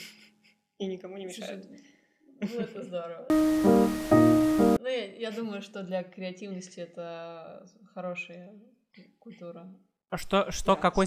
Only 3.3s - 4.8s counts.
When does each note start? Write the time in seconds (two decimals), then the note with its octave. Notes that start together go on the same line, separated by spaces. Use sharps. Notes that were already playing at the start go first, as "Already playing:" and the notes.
Already playing: D#4
3.64 G3 A#3
4.11 A#2 D#4
4.58 G3 A#3